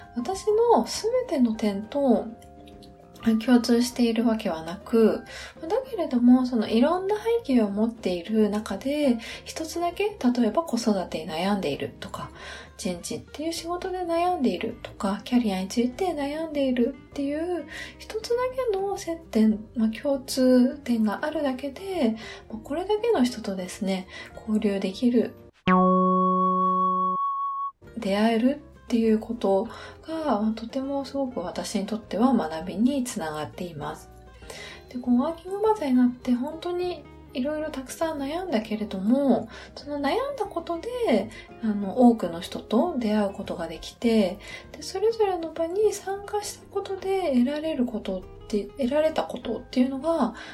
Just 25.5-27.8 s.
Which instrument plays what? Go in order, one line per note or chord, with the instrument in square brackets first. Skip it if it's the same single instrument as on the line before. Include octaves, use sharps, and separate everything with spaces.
[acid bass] F#3 [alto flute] C#6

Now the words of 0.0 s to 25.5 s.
私の全ての点と共通しているわけはなく、だけれども、そのいろんな背景を持っている中で、一つだけ、例えば子育てに悩んでいるとか、人事っていう仕事で悩んでいるとか、キャリアについて悩んでいるっていう、一つだけの接点、まあ、共通点があるだけで、これだけの人とですね、交流できる、